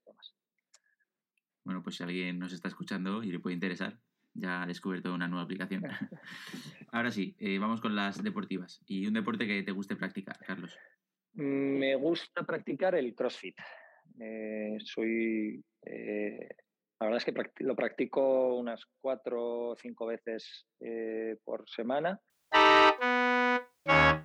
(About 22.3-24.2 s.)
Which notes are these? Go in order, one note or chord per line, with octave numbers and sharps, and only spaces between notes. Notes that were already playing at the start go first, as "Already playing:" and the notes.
D#4 G4 A4 A#5 B5
B3
D#2 C#4 C#5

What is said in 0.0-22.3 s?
Además. Bueno, pues si alguien nos está escuchando y le puede interesar, ya ha descubierto una nueva aplicación. Ahora sí, eh, vamos con las deportivas. ¿Y un deporte que te guste practicar, Carlos? Me gusta practicar el CrossFit. Eh, soy. Eh, la verdad es que lo practico unas cuatro o cinco veces eh, por semana